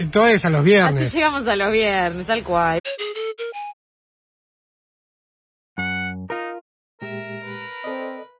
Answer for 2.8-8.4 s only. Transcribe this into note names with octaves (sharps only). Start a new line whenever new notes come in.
C#5
G#4
A4
A#4
G#5
F#2 F#5
D#4 F4 A#4
A#2 G#3 G4 A#4 E5
B4 B5
C4 A4 D5 D#5